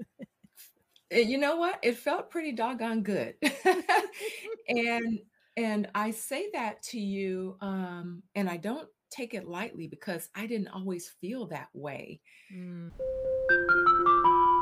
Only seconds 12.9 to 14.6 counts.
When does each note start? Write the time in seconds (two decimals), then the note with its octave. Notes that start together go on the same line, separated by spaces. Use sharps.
12.99 C5
13.25 C5
13.49 F4 G6
13.69 F6
13.75 F4
13.86 E6
13.99 F4
14.06 D6
14.24 F4 B5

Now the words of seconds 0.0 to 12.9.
Eh, you know what? It felt pretty doggone good. and and I say that to you um and I don't take it lightly because I didn't always feel that way mm.